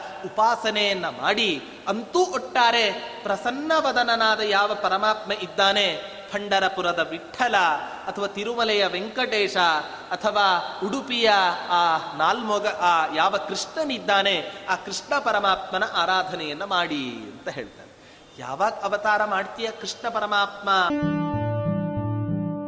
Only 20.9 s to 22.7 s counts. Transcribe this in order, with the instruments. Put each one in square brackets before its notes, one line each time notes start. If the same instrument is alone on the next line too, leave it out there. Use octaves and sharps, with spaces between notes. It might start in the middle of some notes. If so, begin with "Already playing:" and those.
Already playing: [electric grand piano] D4
[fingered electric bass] E3 G3
A2
E3 G3
A2
E3 G3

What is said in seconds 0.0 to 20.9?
ಉಪಾಸನೆಯನ್ನ ಮಾಡಿ ಅಂತೂ ಒಟ್ಟಾರೆ ಪ್ರಸನ್ನವದನನಾದ ಯಾವ ಪರಮಾತ್ಮ ಇದ್ದಾನೆ? ಪಂಡರಪುರದ ವಿಠಲ ಅಥವಾ ತಿರುಮಲೆಯ ವೆಂಕಟೇಶ ಅಥವಾ ಉಡುಪಿಯ ಆ ನಾಲ್ಮೊಗ ಆ ಯಾವ ಕೃಷ್ಣನಿದ್ದಾನೆ? ಆ ಕೃಷ್ಣ ಪರಮಾತ್ಮನ ಆರಾಧನೆಯನ್ನ ಮಾಡಿ ಅಂತ ಹೇಳ್ತಾರೆ. ಯಾವಾಗ ಅವತಾರ ಮಾಡ್ತೀಯ ಕೃಷ್ಣ ಪರಮಾತ್ಮ